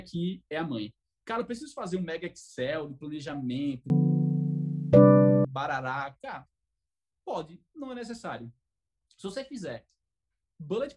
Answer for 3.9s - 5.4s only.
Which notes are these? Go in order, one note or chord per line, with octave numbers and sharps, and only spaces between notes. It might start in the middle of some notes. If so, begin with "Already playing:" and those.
Already playing: D3 F3 B3
C3 G3 D4 B4 D5